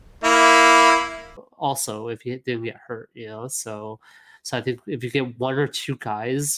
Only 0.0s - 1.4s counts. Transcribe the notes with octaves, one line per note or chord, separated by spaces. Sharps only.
A#3 E4